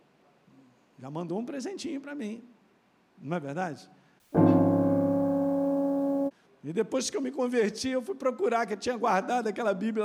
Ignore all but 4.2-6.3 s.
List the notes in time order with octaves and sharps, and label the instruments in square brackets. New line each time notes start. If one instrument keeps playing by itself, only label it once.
[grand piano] G#1 G#2 F3 C4 [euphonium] C#4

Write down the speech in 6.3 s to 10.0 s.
E depois que eu me converti, eu fui procurar, que eu tinha guardado aquela Bíblia